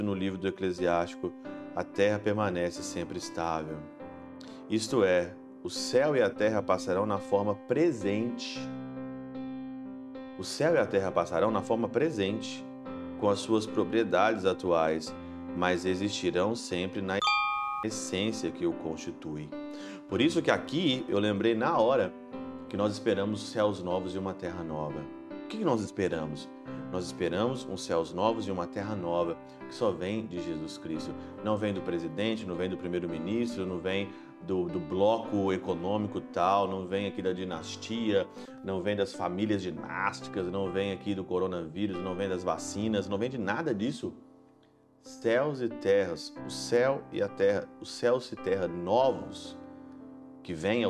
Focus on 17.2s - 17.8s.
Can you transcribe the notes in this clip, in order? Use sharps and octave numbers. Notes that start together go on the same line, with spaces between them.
G#5 C#6 D#6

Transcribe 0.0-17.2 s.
no livro do Eclesiástico: a terra permanece sempre estável? Isto é, o céu e a terra passarão na forma presente. O céu e a terra passarão na forma presente, com as suas propriedades atuais, mas existirão sempre na